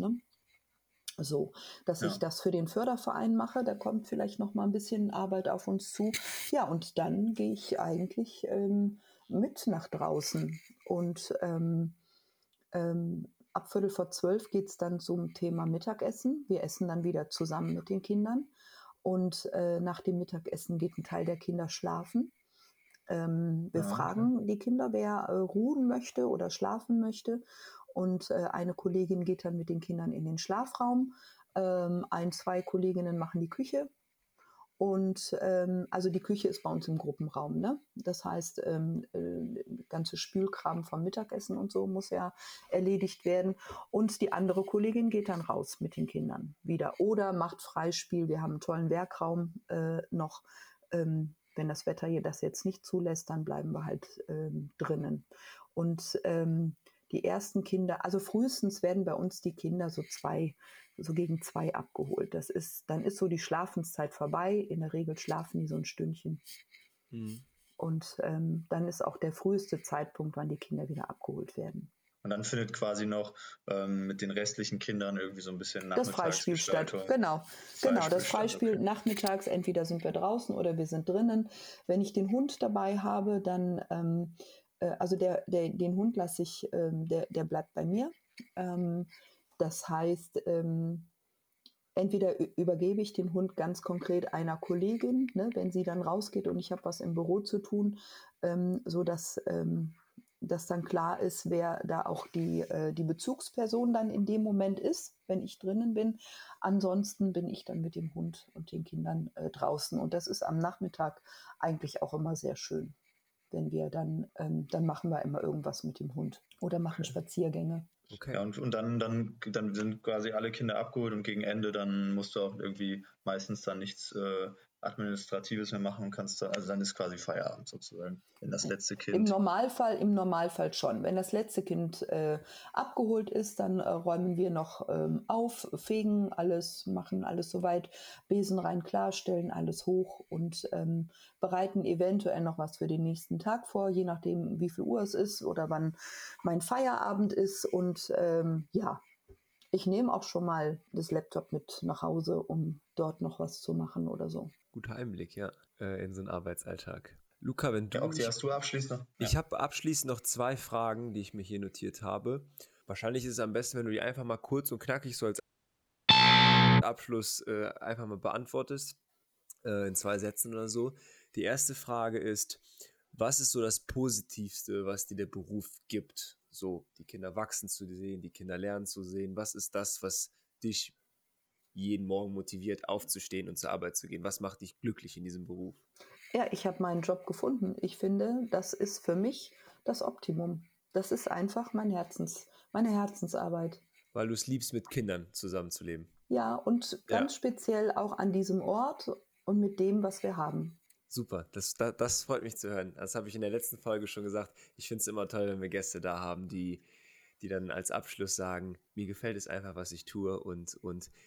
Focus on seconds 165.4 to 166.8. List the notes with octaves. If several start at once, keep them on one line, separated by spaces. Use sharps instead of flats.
B1 A5